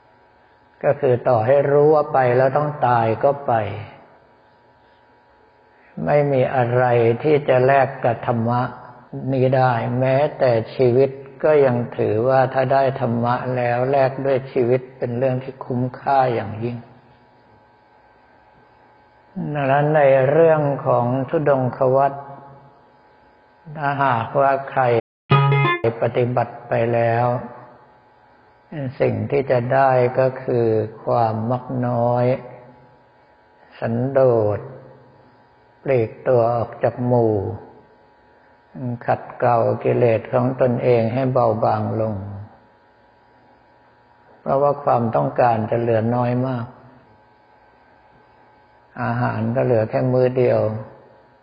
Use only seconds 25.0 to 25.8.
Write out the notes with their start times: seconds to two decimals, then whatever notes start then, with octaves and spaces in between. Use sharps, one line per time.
25.31 C#3 G#4
25.52 G#4
25.65 F4